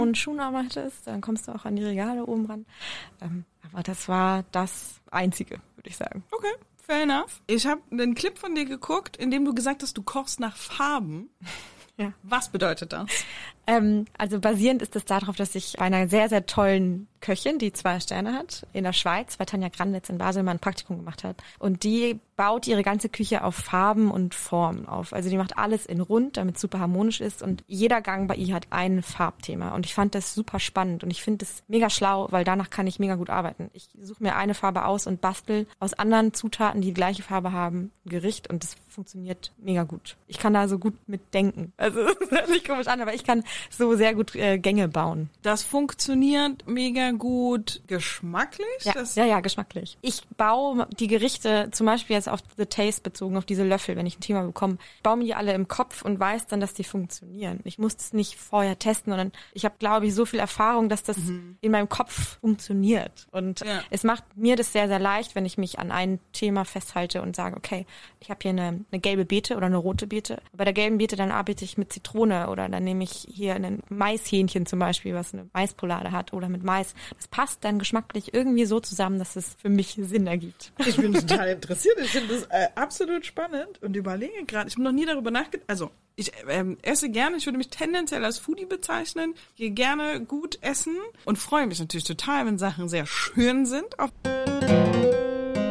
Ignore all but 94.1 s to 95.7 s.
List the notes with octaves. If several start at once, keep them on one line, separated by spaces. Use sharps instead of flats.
C4
C#4
C4
A2 F3 G#3 B3
A3
A#3
B3
C4
G#3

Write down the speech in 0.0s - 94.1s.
hohen Schuhen arbeitest? Dann kommst du auch an die Regale oben ran. Ähm, aber das war das Einzige, würde ich sagen. Okay, fair enough. Ich habe einen Clip von dir geguckt, in dem du gesagt hast, du kochst nach Farben. Ja. Was bedeutet das? Ähm, also basierend ist es darauf, dass ich bei einer sehr, sehr tollen Köchin, die zwei Sterne hat, in der Schweiz, bei Tanja Granditz in Basel mal ein Praktikum gemacht habe. Und die baut ihre ganze Küche auf Farben und Formen auf. Also die macht alles in rund, damit es super harmonisch ist. Und jeder Gang bei ihr hat ein Farbthema. Und ich fand das super spannend. Und ich finde das mega schlau, weil danach kann ich mega gut arbeiten. Ich suche mir eine Farbe aus und bastel aus anderen Zutaten, die die gleiche Farbe haben, ein Gericht. Und das funktioniert mega gut. Ich kann da so gut mitdenken. Also das hört sich komisch an, aber ich kann so sehr gut äh, Gänge bauen. Das funktioniert mega gut geschmacklich. Ja, ja, ja, geschmacklich. Ich baue die Gerichte zum Beispiel jetzt auf The Taste bezogen, auf diese Löffel, wenn ich ein Thema bekomme, baue mir die alle im Kopf und weiß dann, dass die funktionieren. Ich muss das nicht vorher testen, sondern ich habe, glaube ich, so viel Erfahrung, dass das in meinem Kopf funktioniert. Und Ja. es macht mir das sehr, sehr leicht, wenn ich mich an ein Thema festhalte und sage, okay, ich habe hier eine, eine gelbe Beete oder eine rote Beete. Bei der gelben Beete dann arbeite ich mit Zitrone oder dann nehme ich hier ein Maishähnchen zum Beispiel, was eine Maispolade hat oder mit Mais. Das passt dann geschmacklich irgendwie so zusammen, dass es für mich Sinn ergibt. Ich bin total interessiert. Ich finde das äh, absolut spannend und überlege gerade. Ich habe noch nie darüber nachgedacht. Also ich ähm, esse gerne. Ich würde mich tendenziell als Foodie bezeichnen. Gehe gerne gut essen und freue mich natürlich total, wenn Sachen sehr schön sind auf